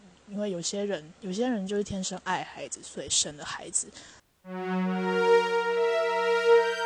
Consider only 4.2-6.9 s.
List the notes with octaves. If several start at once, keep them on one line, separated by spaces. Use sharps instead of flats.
F#3
A#4
E5
A#4
G6